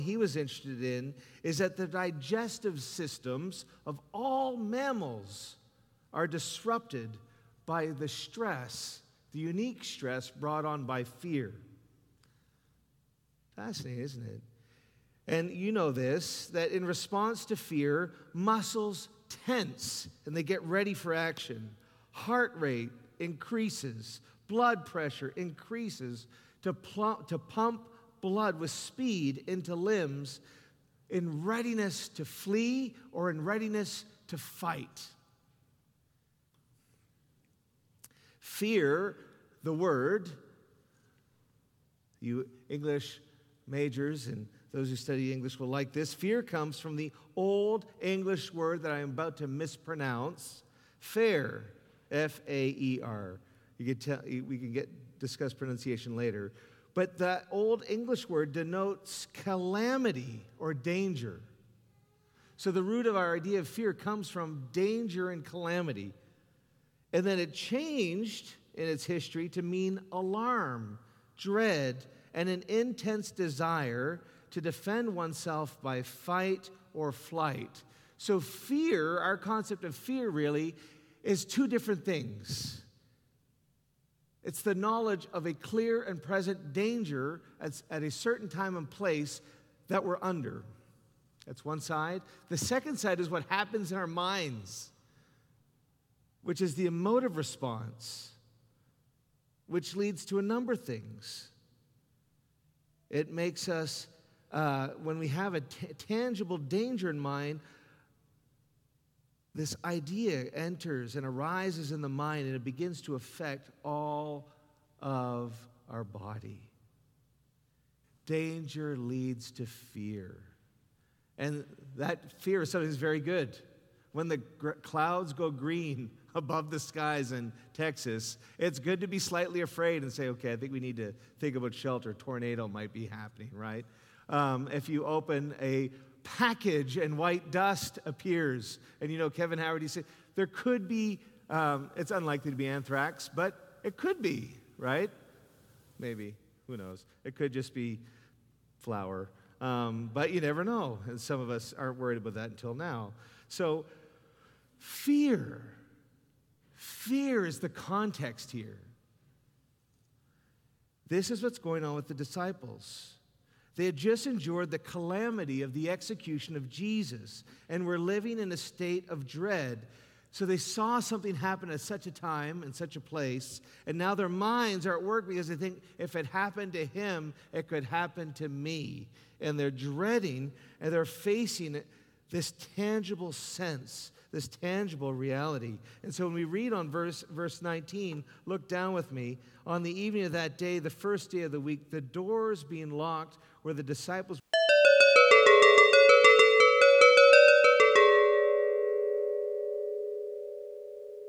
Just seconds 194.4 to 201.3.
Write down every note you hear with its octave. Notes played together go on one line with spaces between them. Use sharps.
E5
D5
C#5
C#5
B4
A4
G#4
A4
A4
C#5
B4
A4
A4
B4
C#5
B4
C#5
D5
C#5
B4
A4
G#4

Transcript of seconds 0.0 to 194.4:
he was interested in is that the digestive systems of all mammals are disrupted by the stress, the unique stress brought on by fear. Fascinating, isn't it? And you know this that in response to fear, muscles tense and they get ready for action. Heart rate increases, blood pressure increases to, to pump blood with speed into limbs in readiness to flee or in readiness to fight. Fear, the word, you English majors and those who study English will like this. Fear comes from the old English word that I am about to mispronounce, fair, F A E R. We can get discuss pronunciation later. But that old English word denotes calamity or danger. So the root of our idea of fear comes from danger and calamity. And then it changed in its history to mean alarm, dread, and an intense desire to defend oneself by fight or flight. So, fear, our concept of fear really, is two different things. It's the knowledge of a clear and present danger at, at a certain time and place that we're under. That's one side. The second side is what happens in our minds, which is the emotive response, which leads to a number of things. It makes us, uh, when we have a t- tangible danger in mind, this idea enters and arises in the mind and it begins to affect all of our body. Danger leads to fear. And that fear is something that's very good. When the gr- clouds go green above the skies in Texas, it's good to be slightly afraid and say, okay, I think we need to think about shelter. Tornado might be happening, right? Um, if you open a package and white dust appears, and you know, Kevin Howard, he said, there could be, um, it's unlikely to be anthrax, but it could be, right? Maybe. Who knows? It could just be flour. Um, but you never know. And some of us aren't worried about that until now. So, fear. Fear is the context here. This is what's going on with the disciples. They had just endured the calamity of the execution of Jesus and were living in a state of dread so they saw something happen at such a time and such a place, and now their minds are at work because they think if it happened to him, it could happen to me. And they're dreading and they're facing this tangible sense, this tangible reality. And so when we read on verse, verse 19, look down with me. On the evening of that day, the first day of the week, the doors being locked where the disciples